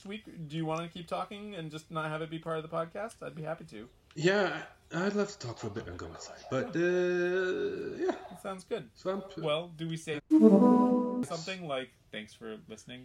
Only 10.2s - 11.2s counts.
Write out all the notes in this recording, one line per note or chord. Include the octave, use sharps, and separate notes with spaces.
D#4
A3
G3
B3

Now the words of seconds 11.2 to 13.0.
something like "Thanks for listening,